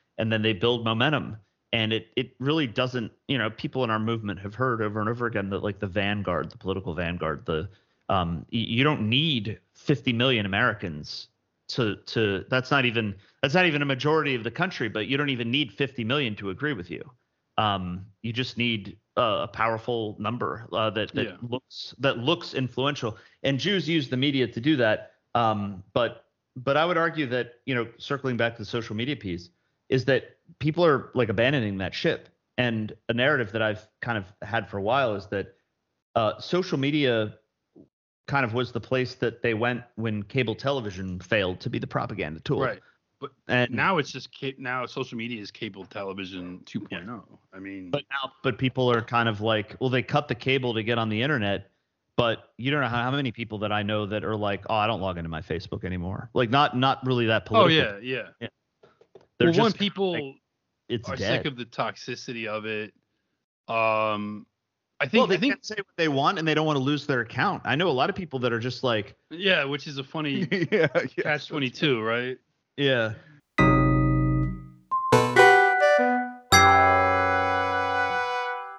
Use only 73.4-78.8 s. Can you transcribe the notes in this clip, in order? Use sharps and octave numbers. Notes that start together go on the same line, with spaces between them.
G1 C3 F#3 D#4 D#6 B6
C6
B2 A4 B4
F#4 G4 B4 F#5 F#6 B6
D5
B3
F#2 G4 B4 F#5 E6 G#6 C7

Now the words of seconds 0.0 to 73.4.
and then they build momentum and it it really doesn't you know people in our movement have heard over and over again that like the vanguard the political vanguard the um you don't need 50 million americans to to that's not even that's not even a majority of the country but you don't even need 50 million to agree with you. Um you just need a powerful number uh, that that yeah. looks that looks influential. And jews use the media to do that. Um but but i would argue that you know circling back to the social media piece is that people are like abandoning that ship. And a narrative that I've kind of had for a while is that uh, social media kind of was the place that they went when cable television failed to be the propaganda tool. Right. But and now it's just now social media is cable television 2.0. Yeah. I mean, but now but people are kind of like, well, they cut the cable to get on the internet, but you don't know how, how many people that I know that are like, oh, I don't log into my Facebook anymore. Like not not really that political. Oh yeah, yeah. yeah. They're well, one people like, it's are dead. sick of the toxicity of it. Um, I think well, they I think, can't say what they want and they don't want to lose their account. I know a lot of people that are just like yeah, which is a funny yeah, catch twenty two, right? Yeah,